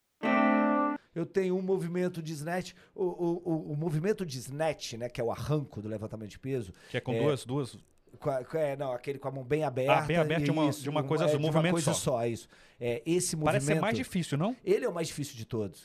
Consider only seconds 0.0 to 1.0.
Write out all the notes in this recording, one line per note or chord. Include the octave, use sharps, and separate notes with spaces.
A3 C4 D4